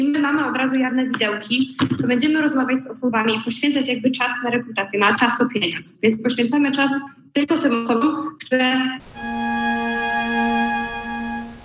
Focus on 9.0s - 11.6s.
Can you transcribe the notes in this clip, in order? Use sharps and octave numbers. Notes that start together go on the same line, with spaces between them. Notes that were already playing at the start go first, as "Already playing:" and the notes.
A#3 G#5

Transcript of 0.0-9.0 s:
my mamy od razu jawne widełki, to będziemy rozmawiać z osobami i poświęcać jakby czas na rekrutację, na czas to pieniądz. Więc poświęcamy czas tylko tym osobom, które